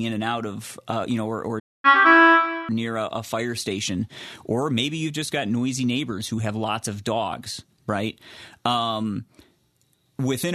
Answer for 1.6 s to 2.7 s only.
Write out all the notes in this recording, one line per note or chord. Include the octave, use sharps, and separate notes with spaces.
C#4
G4
E4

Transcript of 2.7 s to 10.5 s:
near a, a fire station, or maybe you've just got noisy neighbors who have lots of dogs, right? Um, within